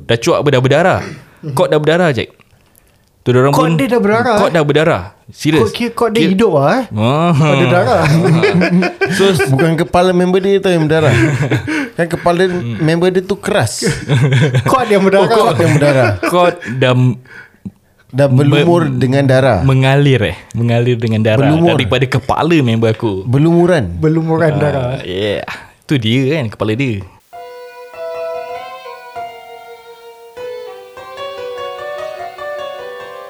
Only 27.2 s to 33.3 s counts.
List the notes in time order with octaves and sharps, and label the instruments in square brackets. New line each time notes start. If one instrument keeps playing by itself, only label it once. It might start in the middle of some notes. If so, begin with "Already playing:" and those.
[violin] B4 [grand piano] F5
[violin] B4 [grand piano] E5
[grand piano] E5
F5
F5
[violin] C5 [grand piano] F#5
[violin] B4
[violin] A#4 [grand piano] F5
[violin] A4 [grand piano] B4
[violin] G4
[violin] G4 [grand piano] C5
[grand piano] C#5
B4
[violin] F#4 [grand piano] C#5
[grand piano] D5
D#5
F5
D5
C#5
[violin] G4 [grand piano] B4
[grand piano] C5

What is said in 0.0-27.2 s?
Dah cuak apa dah berdarah. Court dah berdarah Jack Tu diorang Court pun dia dah berdarah, Court eh? dah berdarah. Serius Kod, kira kod dia Kira- hidup lah eh? Ah. Ada darah. So Bukan kepala member dia tu yang berdarah. Kan kepala member dia tu keras. Kod yang berdarah. Kod yang berdarah. Court dah Dah berlumur dengan darah. mengalir eh. Mengalir dengan darah Berlumur. daripada kepala member aku. Berlumuran. Berlumuran darah. uh, yeah. Tu dia kan kepala dia.